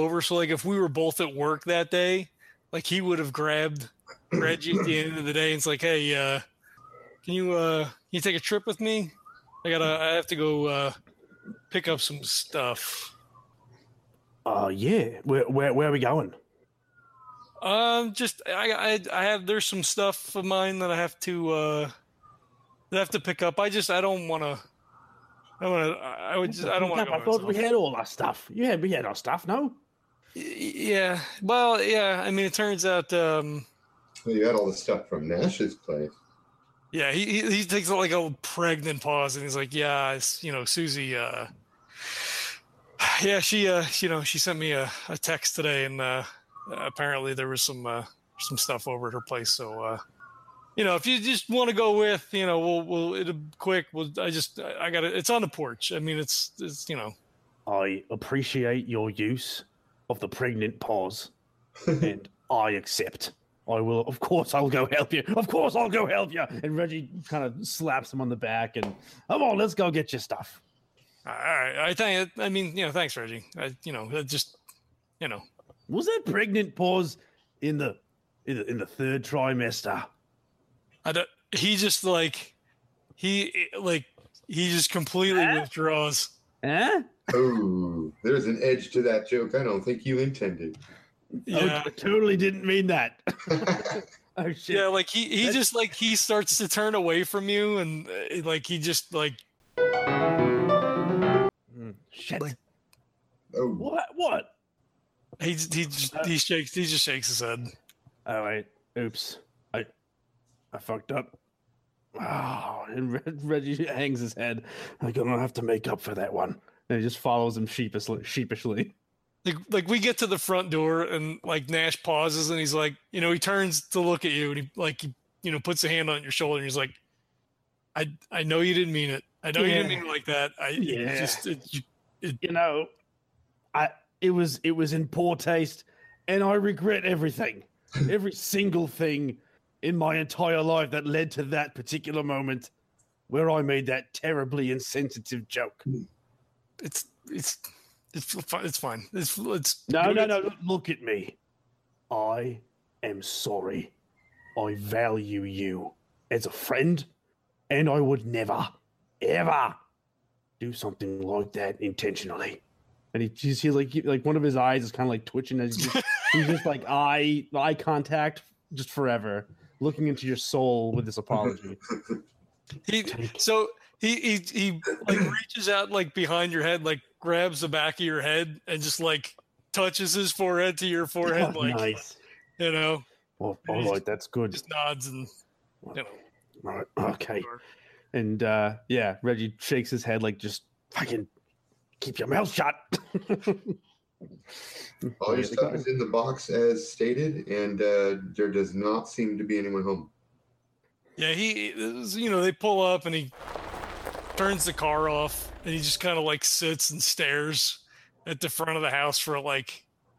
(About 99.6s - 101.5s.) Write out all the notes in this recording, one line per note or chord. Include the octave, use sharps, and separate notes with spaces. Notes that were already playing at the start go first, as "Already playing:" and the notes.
B4
F#5
C#3
E3
B2
F3
D5
C4
F3
F#3
C2
G4